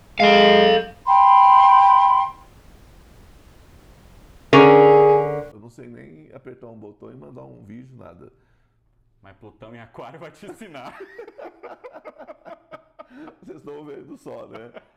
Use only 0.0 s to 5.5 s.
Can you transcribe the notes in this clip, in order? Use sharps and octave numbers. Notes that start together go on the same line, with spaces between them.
G#3 A4 F5
G5 B5 C6
D3 C#4 G#4 A#4